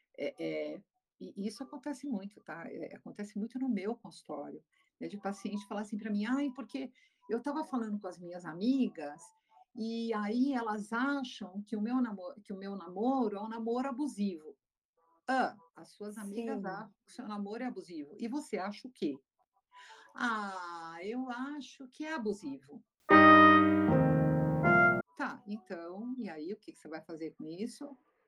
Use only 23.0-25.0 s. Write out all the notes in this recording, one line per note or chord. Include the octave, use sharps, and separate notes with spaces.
G2 G3 D#4 G4 D#5
F1 D#2 D#3 C4
C2 A#2 F3 F5